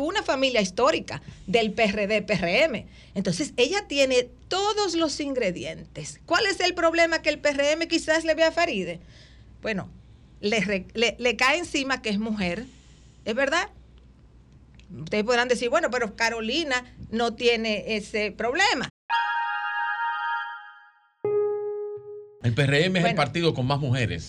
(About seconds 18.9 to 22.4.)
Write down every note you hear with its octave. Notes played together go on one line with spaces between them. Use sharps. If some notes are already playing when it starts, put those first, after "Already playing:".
G#5 A#5 D#6 F6 G6 G#6
G#4